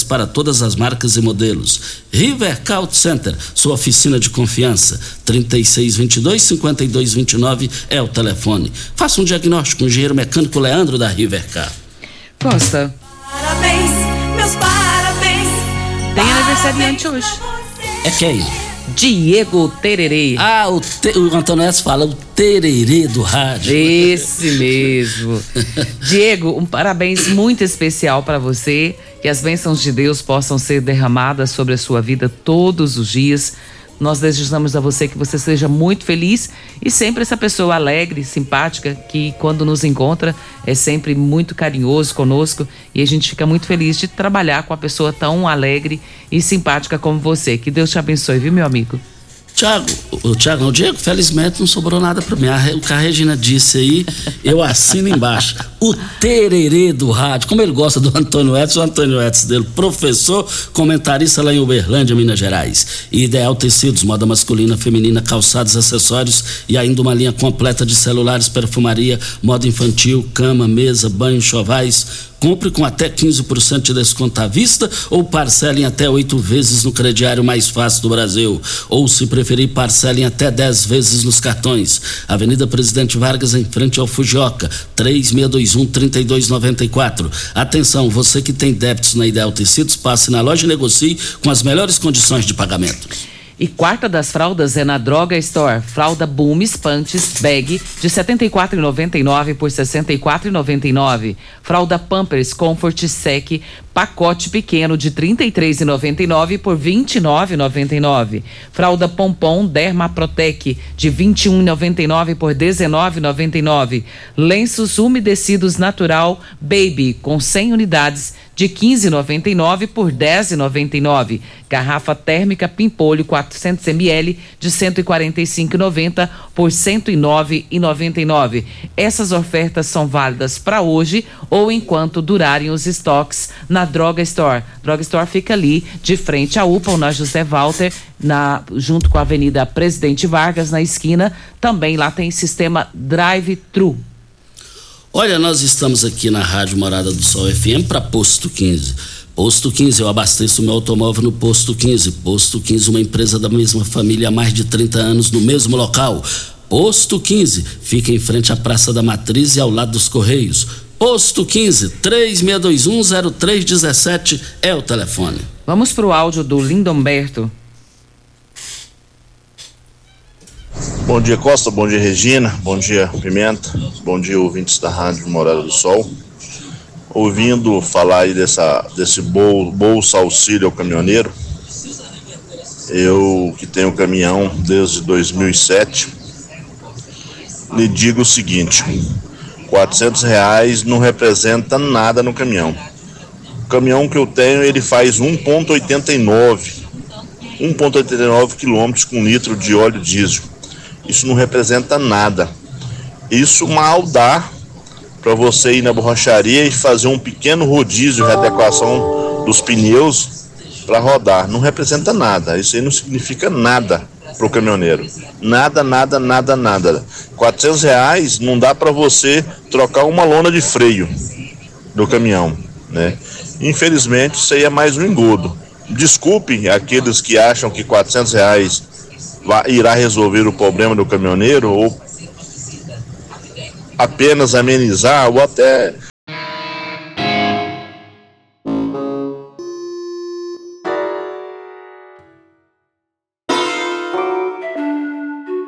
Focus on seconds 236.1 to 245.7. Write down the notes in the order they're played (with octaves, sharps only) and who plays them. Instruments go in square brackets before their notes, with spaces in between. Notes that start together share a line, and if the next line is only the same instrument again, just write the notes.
[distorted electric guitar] D#3 E4
[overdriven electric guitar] G#2 E5 [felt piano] C3 E3 G#3 [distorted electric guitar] C#4 [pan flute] F5
[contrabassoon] A1
C#3
[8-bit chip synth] F4
[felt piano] E4 F#4 G#4 A#4 D5
[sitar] D#4 F4 A4 [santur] B4 B5 C6
[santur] F#3 D6
[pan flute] E5
D4
F#4